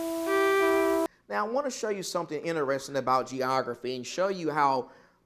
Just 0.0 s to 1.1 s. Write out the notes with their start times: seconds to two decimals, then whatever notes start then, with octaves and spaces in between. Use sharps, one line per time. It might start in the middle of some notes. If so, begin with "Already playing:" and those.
Already playing: E4
0.28 G4
0.61 E4